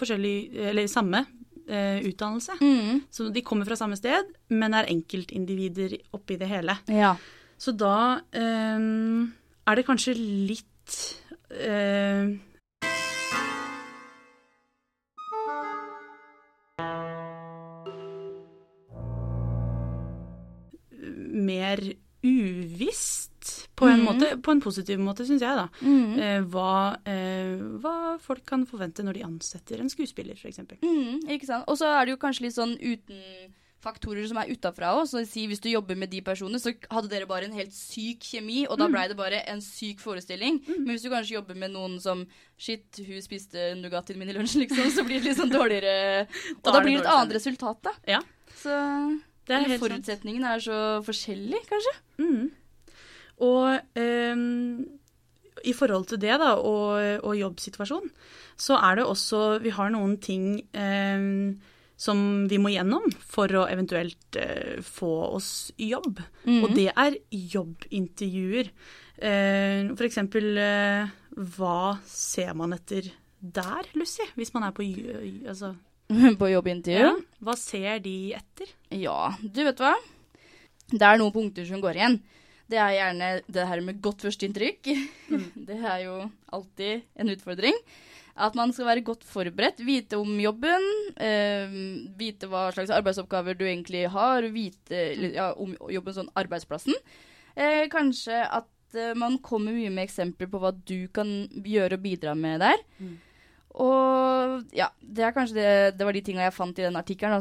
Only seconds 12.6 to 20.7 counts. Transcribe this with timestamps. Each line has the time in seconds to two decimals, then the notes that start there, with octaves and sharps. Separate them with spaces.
12.82 E4 C5
13.31 B3 C#4 A4
15.18 D#6
15.32 A4
15.47 D4
15.62 G#4
16.79 E3
17.86 G4
18.89 A#1 E2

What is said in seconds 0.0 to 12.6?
forskjellig, eller samme eh, utdannelse. Mm. Så de kommer fra samme sted, men er enkeltindivider oppi det hele. Ja. Så da eh, er det kanskje litt eh,